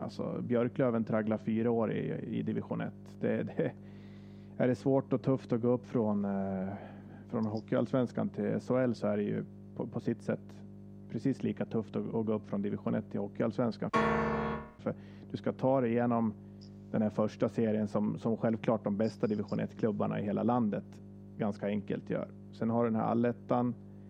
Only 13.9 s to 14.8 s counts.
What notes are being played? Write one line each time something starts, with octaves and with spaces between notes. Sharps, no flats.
D1 A1 A3 A#4 C#6